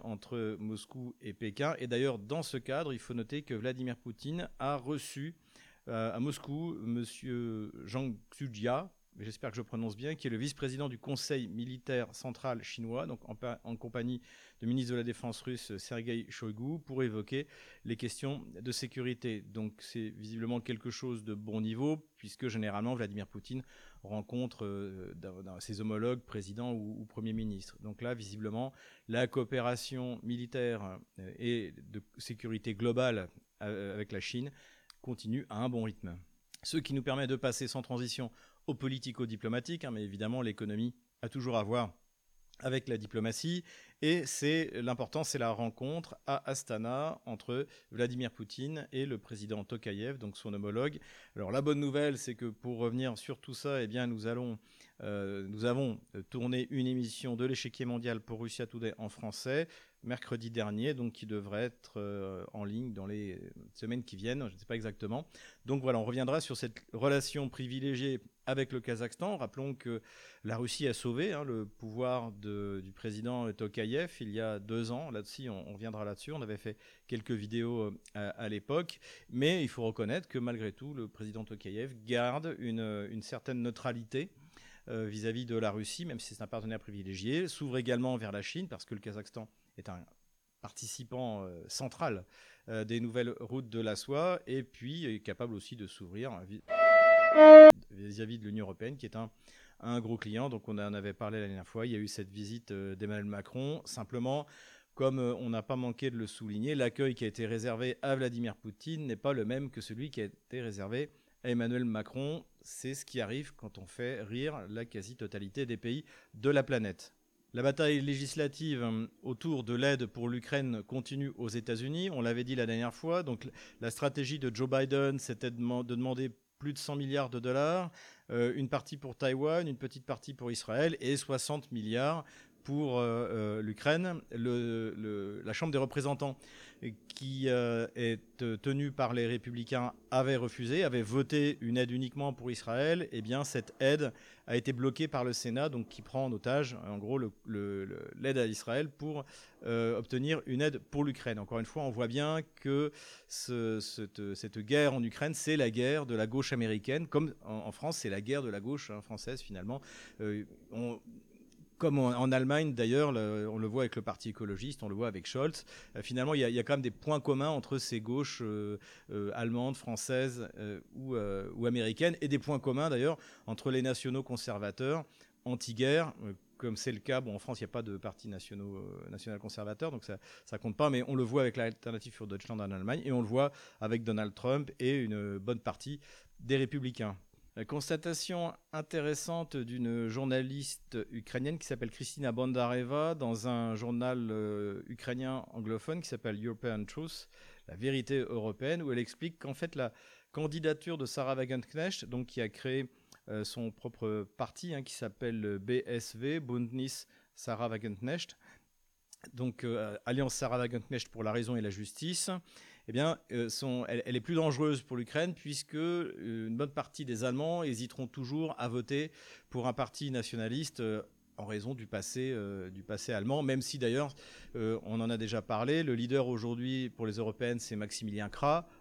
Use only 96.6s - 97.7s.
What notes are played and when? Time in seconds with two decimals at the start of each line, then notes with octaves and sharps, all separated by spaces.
96.72 E5
97.35 D#4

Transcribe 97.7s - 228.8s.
vis-à-vis de l'Union européenne qui est un, gros client. Donc on en avait parlé la dernière fois, il y a eu cette visite euh, d'Emmanuel Macron. Simplement, comme on n'a pas manqué de le souligner, l'accueil qui a été réservé à Vladimir Poutine n'est pas le même que celui qui a été réservé à Emmanuel Macron. C'est ce qui arrive quand on fait rire la quasi-totalité des pays de la planète. La bataille législative euh, autour de l'aide pour l'Ukraine continue aux États-Unis. On l'avait dit la dernière fois. Donc, la stratégie de Joe Biden, c'était de, demander plus de 100 milliards de dollars, euh, une partie pour Taïwan, une petite partie pour Israël et 60 milliards pour euh, euh, l'Ukraine. La Chambre des représentants, qui euh, est tenue par les républicains, avait refusé, avait voté une aide uniquement pour Israël. Et eh bien, cette aide a été bloquée par le Sénat, donc qui prend en otage, en gros, l'aide à Israël pour obtenir une aide pour l'Ukraine. Encore une fois, on voit bien que ce, cette, guerre en Ukraine, c'est la guerre de la gauche américaine, comme en, France, c'est la guerre de la gauche hein, française finalement. Comme en, Allemagne d'ailleurs, on le voit avec le Parti écologiste, on le voit avec Scholz. Euh, finalement, il y, a, quand même des points communs entre ces gauches euh, euh, allemandes, françaises ou, américaines, et des points communs d'ailleurs entre les nationaux conservateurs anti-guerre, comme c'est le cas. Bon, en France, il n'y a pas de parti national conservateur, donc ça ne compte pas, mais on le voit avec l'alternative für Deutschland en Allemagne, et on le voit avec Donald Trump et une bonne partie des républicains. Constatation intéressante d'une journaliste ukrainienne qui s'appelle Kristina Bondareva dans un journal euh, ukrainien anglophone qui s'appelle European Truth, la vérité européenne, où elle explique qu'en fait la candidature de Sarah Wagenknecht, donc qui a créé euh, son propre parti hein, qui s'appelle BSV, Bundnis Sarah Wagenknecht, donc euh, Alliance Sarah Wagenknecht pour la raison et la justice, eh euh, elle, est plus dangereuse pour l'Ukraine puisque euh, une bonne partie des Allemands hésiteront toujours à voter pour un parti nationaliste en raison du passé, allemand, même si d'ailleurs, on en a déjà parlé, le leader aujourd'hui pour les européennes, c'est Maximilien Krah.